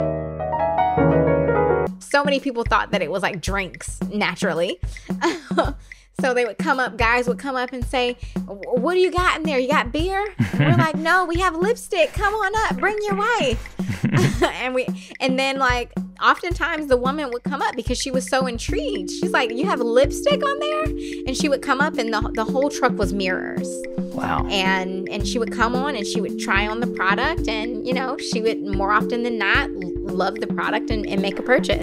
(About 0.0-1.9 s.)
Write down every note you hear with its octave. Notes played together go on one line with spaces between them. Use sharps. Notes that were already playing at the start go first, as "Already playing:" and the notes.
Already playing: D#2 D#3 C#5 D#5 E5
D#5 F#5
A#5
E5 G#5
F#5 A#5
D#2 C#3 E3 A#4 C#5
B4 D#5
A#4 C#5
A#4
G#4 B4
F#4 A#4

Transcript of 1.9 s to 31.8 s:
So many people thought that it was like drinks naturally. So they would come up, guys would come up and say, What do you got in there? You got beer? And we're like, No, we have lipstick. Come on up, bring your wife. and we and then like oftentimes the woman would come up because she was so intrigued. She's like, You have lipstick on there? And she would come up and the, the whole truck was mirrors. Wow. And and she would come on and she would try on the product and you know, she would more often than not love the product and, and make a purchase.